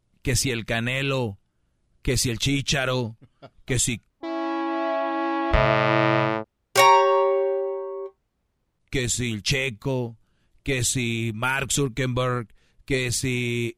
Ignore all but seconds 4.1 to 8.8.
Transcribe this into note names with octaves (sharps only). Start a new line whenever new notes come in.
C#4 E4
A2 C3 D#5
G4 C#5 A#5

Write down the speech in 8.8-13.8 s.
que si el Checo, que si Mark Zuckerberg, que si